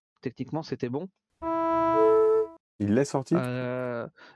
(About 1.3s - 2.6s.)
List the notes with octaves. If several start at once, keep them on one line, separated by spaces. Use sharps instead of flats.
E4
A4